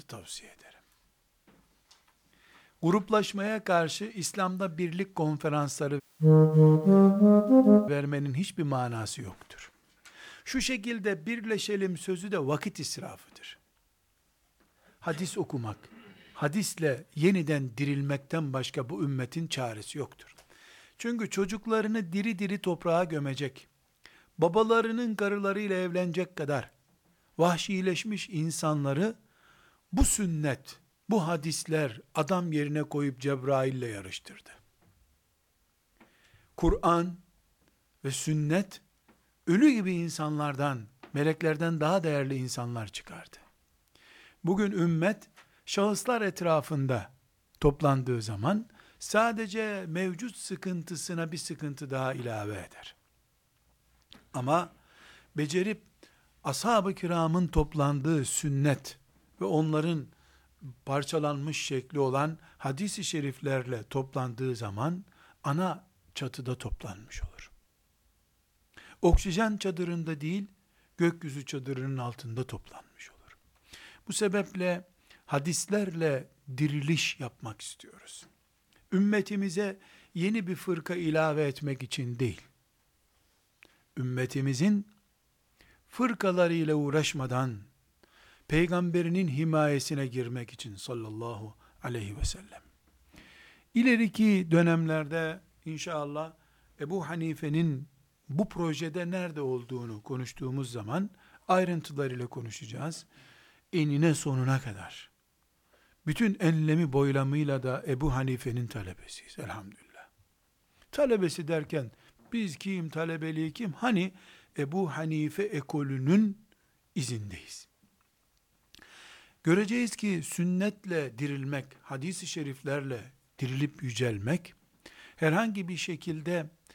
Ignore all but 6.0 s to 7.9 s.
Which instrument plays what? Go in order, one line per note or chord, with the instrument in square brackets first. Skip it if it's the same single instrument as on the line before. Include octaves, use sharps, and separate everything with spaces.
[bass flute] D#3
D#3
G3
G#3
C4
G#3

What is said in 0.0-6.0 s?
tavsiye ederim. Gruplaşmaya karşı İslam'da birlik konferansları